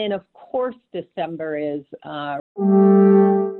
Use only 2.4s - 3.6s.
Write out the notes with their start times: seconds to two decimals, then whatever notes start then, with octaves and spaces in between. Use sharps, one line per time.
2.59 G3 A3 G4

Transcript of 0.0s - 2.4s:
then, of course, December is uh,